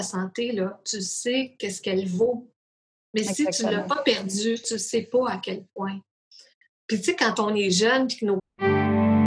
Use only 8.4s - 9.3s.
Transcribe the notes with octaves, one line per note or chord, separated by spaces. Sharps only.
G2 D3 A3 G4